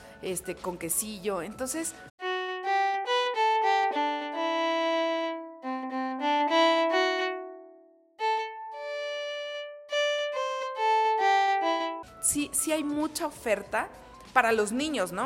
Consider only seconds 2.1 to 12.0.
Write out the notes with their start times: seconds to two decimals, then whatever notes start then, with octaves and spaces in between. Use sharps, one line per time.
2.21 F#4
2.65 G4
3.06 B4
3.35 A4
3.63 G4
3.93 D4
4.35 E4
5.63 C4
5.91 C4
6.20 D4
6.49 E4
6.91 F#4
8.20 A4
8.77 D5
9.91 D5
10.33 C5
10.77 A4
11.20 G4
11.62 E4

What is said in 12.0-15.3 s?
sí, sí hay mucha oferta para los niños, ¿no?